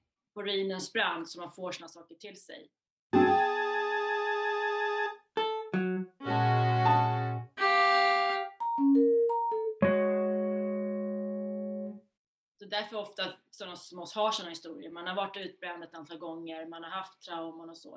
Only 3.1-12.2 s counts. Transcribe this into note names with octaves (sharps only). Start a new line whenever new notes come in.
C4 D4 F#4 G#4 A5
G5
A4
F#3
A#2 G#3 C#4 F#4 A5
A5 D#6
G4 F5
A#5
C#4
A#4
A#5
A4
G#3 F#4 C#5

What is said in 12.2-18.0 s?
Så därför ofta sådana som oss har sådana historier. Man har varit utbränd ett antal gånger, man har haft trauman och så.